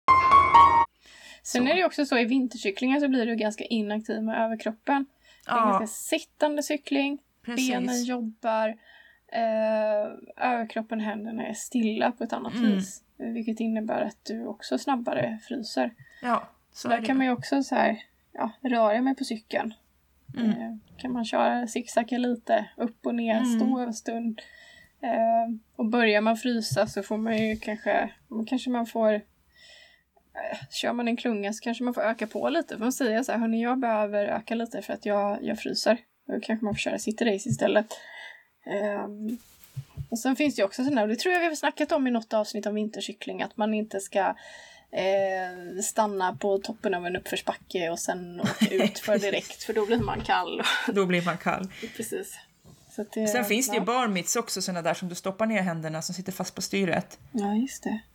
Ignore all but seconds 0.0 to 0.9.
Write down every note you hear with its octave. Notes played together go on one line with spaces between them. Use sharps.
C6
C#6
A#5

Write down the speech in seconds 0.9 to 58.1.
Sen Så. är det ju också så i vintercyklingar så blir du ganska inaktiv med överkroppen. Det är Ja. ganska sittande cykling. Precis. Benen jobbar. Eh, överkroppen, händerna är stilla på ett annat Mm. vis. Vilket innebär att du också snabbare fryser. Ja, så Så är där kan man ju också så här, ja, röra mig på cykeln. Mm. Eh, kan man köra zigzacka lite, upp och ner, Mm. stå en stund. Eh, och börjar man frysa så får man ju kanske, kanske man får Kör man en klunga så kanske man får öka på lite. För man säger så här, hörni jag behöver öka lite för att jag, jag fryser. Då kanske man får köra cityrace istället. Ehm, och sen finns det ju också sådana, och det tror jag vi har snackat om i något avsnitt om vintercykling, att man inte ska eh, stanna på toppen av en uppförsbacke och sen åka ut för direkt, för då blir man kall. Då blir man kall. Precis. Det, Sen finns det ju ja. bar mitts också, sådana där som du stoppar ner händerna som sitter fast på styret. Ja, just det.